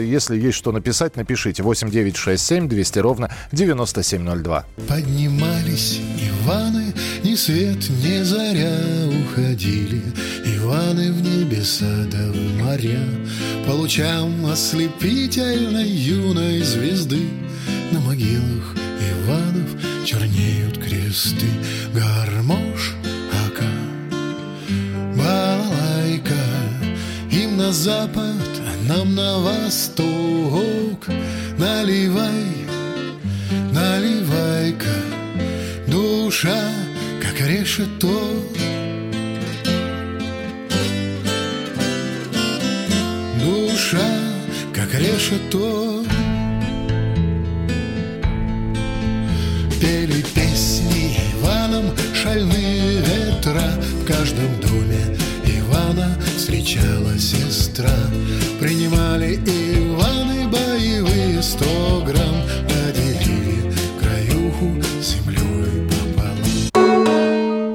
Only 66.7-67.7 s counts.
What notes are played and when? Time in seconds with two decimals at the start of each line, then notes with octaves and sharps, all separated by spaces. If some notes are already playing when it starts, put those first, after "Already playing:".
66.75 A3 F#4
67.06 D#4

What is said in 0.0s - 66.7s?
Если есть что написать, напишите. 8 9 6 7 200 ровно 9702. Поднимались Иваны, ни свет, ни заря уходили. Иваны в небеса да в моря, По лучам ослепительной юной звезды на могилах Иванов чернеют кресты Гармош, ака, балалайка Им на запад, а нам на восток. Наливай, наливай-ка Душа, как решето. Душа, как решето каждом доме Ивана встречала сестра. Принимали Иваны боевые сто грамм Поделили краюху землей пополам.